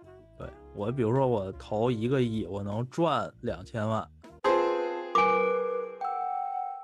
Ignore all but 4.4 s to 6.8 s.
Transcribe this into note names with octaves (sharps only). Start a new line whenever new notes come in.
C4 F4 G#4 B4 C5 A5
A#4 B4 G#5 D6
F#5 G5 E6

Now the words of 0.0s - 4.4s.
对我，比如说我投一个亿，我能赚两千万，